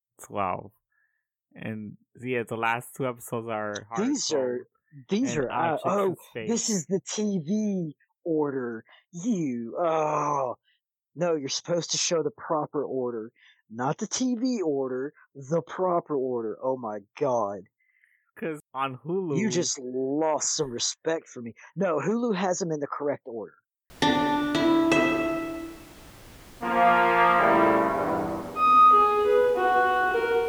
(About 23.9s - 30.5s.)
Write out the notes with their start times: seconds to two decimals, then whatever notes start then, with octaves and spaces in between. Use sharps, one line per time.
24.02 D4
24.55 E4
24.92 E5
26.62 F3 A#3
27.39 F2 A#2 C#3 G3 A3 E4
27.95 A#1 E2 G2
28.57 D#6
28.93 G#4
29.26 B4
29.56 F#4
30.13 A#4